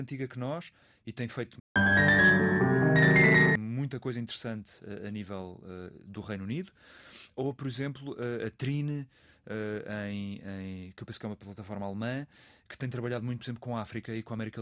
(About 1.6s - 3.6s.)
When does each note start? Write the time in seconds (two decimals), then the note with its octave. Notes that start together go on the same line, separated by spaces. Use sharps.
1.76 G2 G6
1.86 G#6
1.97 D3 A#6
2.08 A6
2.18 F#3 G#6
2.39 A3
2.61 C3
2.82 D#3
2.96 A#6
3.02 F#3 A6
3.16 C7
3.24 A3 B6
3.34 A#6